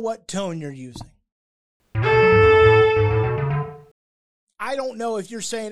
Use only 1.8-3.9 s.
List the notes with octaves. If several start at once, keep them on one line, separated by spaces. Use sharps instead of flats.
A2
B2 A4
B2
F#3
G#2
F#2
A2
G#2
A2
B2
C#3
D3